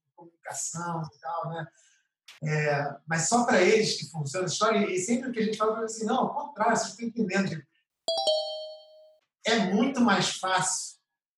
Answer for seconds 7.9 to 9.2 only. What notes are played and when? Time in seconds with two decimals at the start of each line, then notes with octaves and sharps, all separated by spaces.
8.08 E5
8.18 G5
8.27 D#5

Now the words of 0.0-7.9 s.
comunicação e tal, né? É, mas só para eles que funciona a história. E sempre que a gente fala assim, não, ao contrário, vocês estão entendendo.